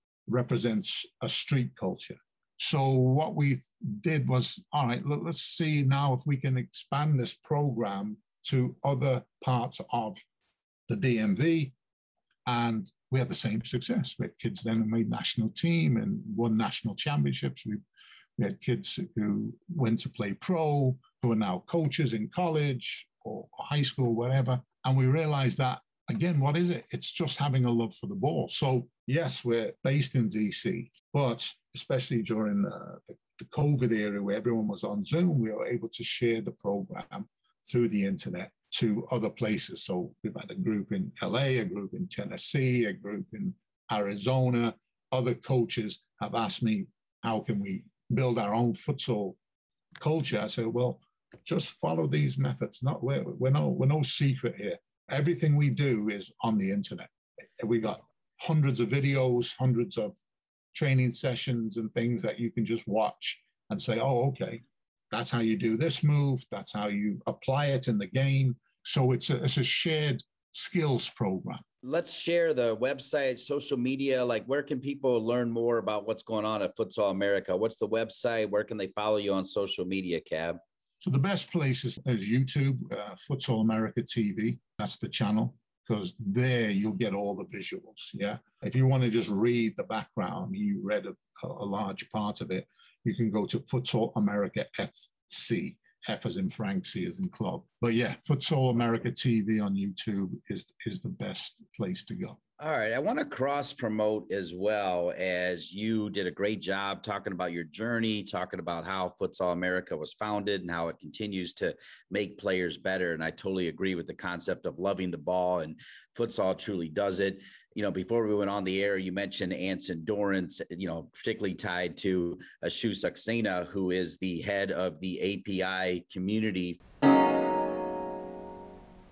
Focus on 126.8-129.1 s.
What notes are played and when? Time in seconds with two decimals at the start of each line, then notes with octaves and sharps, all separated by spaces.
127.02 F#3 G#3 A#3 B3 C#4 D#4